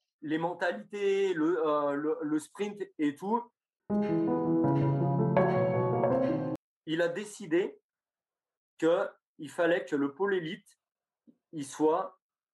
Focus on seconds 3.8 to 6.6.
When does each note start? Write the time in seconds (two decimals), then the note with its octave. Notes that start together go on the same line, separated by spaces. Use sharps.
3.90 G#3
4.09 E3
4.27 B3
4.45 E3
4.64 C#3
4.82 C#3
5.00 F3
5.19 A3
5.36 F#3 C#5
5.56 B2
5.74 B2
5.93 A#3
6.03 C#5
6.10 C4 C5
6.29 D#3